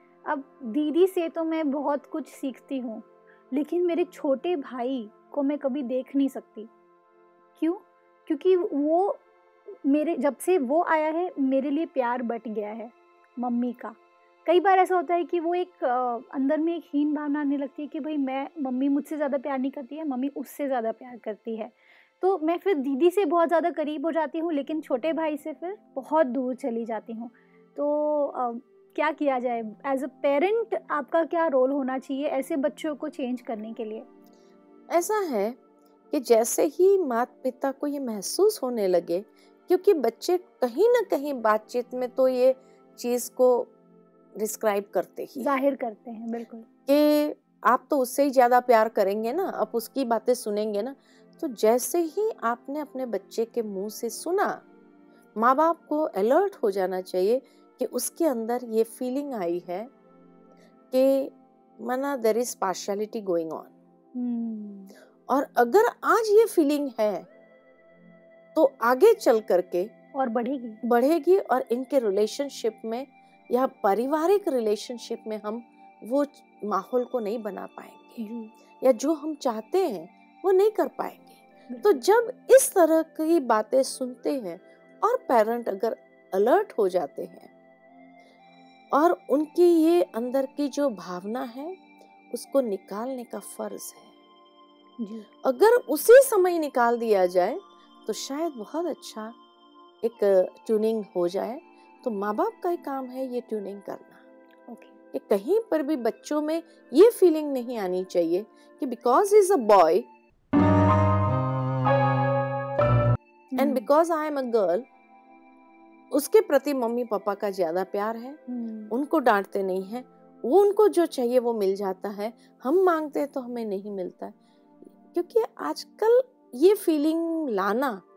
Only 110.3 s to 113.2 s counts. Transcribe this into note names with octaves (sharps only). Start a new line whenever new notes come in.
G2 F#3 D4 D#4
C6 D#6
C3
C#5 G#5 D#6
A#1 B2 D5 E6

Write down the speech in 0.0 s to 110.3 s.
अब दीदी से तो मैं बहुत कुछ सीखती हूँ, लेकिन मेरे छोटे भाई को मैं कभी देख नहीं सकती। क्यों? क्योंकि वो मेरे, जब से वो आया है, मेरे लिए प्यार बट गया है, मम्मी का। कई बार ऐसा होता है कि वो एक अंदर में एक हीन भावना आने लगती है कि भाई मैं मम्मी मुझसे ज़्यादा प्यार नहीं करती है मम्मी उससे ज़्यादा प्यार करती है। तो मैं फिर दीदी से बहुत ज़्यादा करीब हो जाती हूँ लेकिन छोटे भाई से फिर बहुत दूर चली जाती हूँ। तो आ, क्या किया जाए? एज अ पेरेंट आपका क्या रोल होना चाहिए ऐसे बच्चों को चेंज करने के लिए? ऐसा है कि जैसे ही माता पिता को ये महसूस होने लगे क्योंकि बच्चे कहीं ना कहीं बातचीत में तो ये चीज़ को डिस्क्राइब करते ही। ज़ाहिर करते हैं बिल्कुल। कि आप तो उससे ही ज़्यादा प्यार करेंगे ना आप उसकी बातें सुनेंगे ना तो जैसे ही आपने अपने बच्चे के मुँह से सुना माँ बाप को अलर्ट हो जाना चाहिए कि उसके अंदर ये फीलिंग आई है कि मना there is partiality going on और अगर आज ये फीलिंग है तो आगे चल करके और बढ़ेगी। बढ़ेगी और इनके रिलेशनशिप में या पारिवारिक रिलेशनशिप में हम वो माहौल को नहीं बना पाएँगे। या जो हम चाहते हैं वो नहीं कर पाएँगे। तो जब इस तरह की बातें सुनते हैं और पेरेंट अगर अलर्ट हो जाते हैं और उनकी ये अंदर की जो भावना है उसको निकालने का फ़र्ज़ है। अगर उसी समय निकाल दिया जाए तो शायद बहुत अच्छा एक ट्यूनिंग हो जाए तो माँ बाप का ही काम है ये ट्यूनिंग करना। कि कहीं पर भी बच्चों में ये फीलिंग नहीं आनी चाहिए कि because is a boy